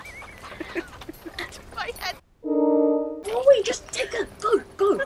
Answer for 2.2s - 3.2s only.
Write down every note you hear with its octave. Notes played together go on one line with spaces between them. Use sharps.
D4 D#4 A4 A#4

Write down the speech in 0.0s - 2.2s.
My head.